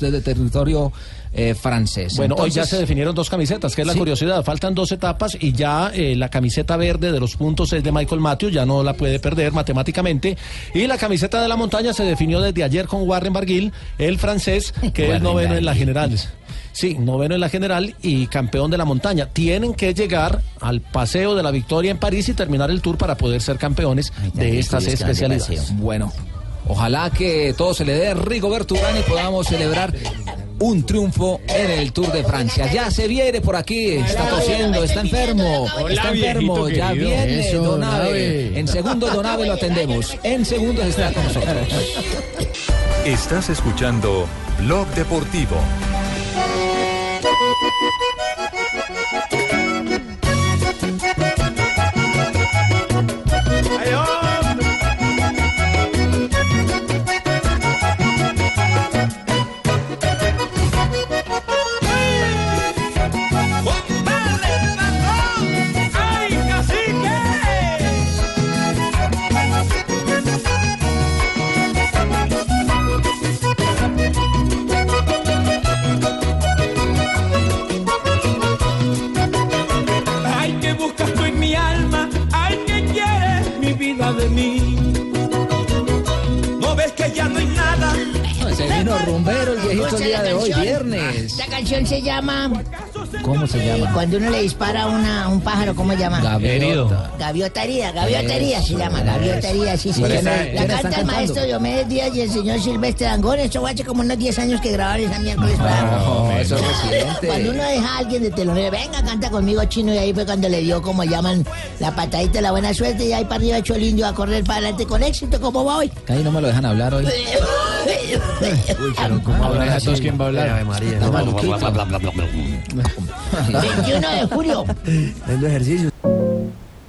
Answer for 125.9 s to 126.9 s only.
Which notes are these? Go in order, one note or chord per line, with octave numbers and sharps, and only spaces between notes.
A2 F#3 C#5
C5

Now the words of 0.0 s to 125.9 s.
desde territorio eh, francés. Bueno, hoy ya se definieron dos camisetas, que es la Sí. curiosidad. Faltan dos etapas y ya eh, la camiseta verde de los puntos es de Michael Matthews, ya no la puede perder matemáticamente. Y la camiseta de la montaña se definió desde ayer con Warren Barguil, el francés, que es noveno en la Barguil. general. Sí, noveno en la general y campeón de la montaña. Tienen que llegar al paseo de la victoria en París y terminar el tour para poder ser campeones de estas especialidades. Bueno, ojalá que todo se le dé a Rigoberto Urán y podamos celebrar un triunfo en el Tour de Francia. Ya se viene por aquí, está tosiendo, está enfermo, está enfermo, ya viene Donave. Nave. En segundos Donave lo atendemos, en segundos está con nosotros. Estás escuchando Blog Deportivo. Canción se llama. ¿Cómo se llama? Cuando uno le dispara a una, un pájaro, ¿cómo se llama? Gaviota. Gaviota herida, gaviota herida se llama, gaviota herida, sí, sí. La ¿quién están canta el maestro Diomedes Díaz y el señor Silvestre Dangón. Esto fue hace como unos 10 años que grabaron esa miércoles para. No, eso. Cuando uno deja a alguien de telonero, venga, canta conmigo chino, y ahí fue cuando le dio, como llaman, la patadita de la buena suerte, y ahí para arriba echó el indio a correr para adelante con éxito, ¿cómo va hoy? Ahí no me lo dejan hablar hoy. Ahora ya todos quién va a hablar. Está maluquito. 21 de julio. Haciendo ejercicios.